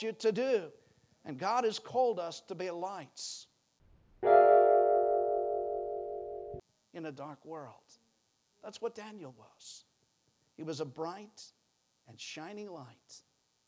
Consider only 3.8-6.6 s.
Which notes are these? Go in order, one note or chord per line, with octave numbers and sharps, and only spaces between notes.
F#4 G#4 A#4 D5 E5 F5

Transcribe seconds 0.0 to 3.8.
you to do. And God has called us to be lights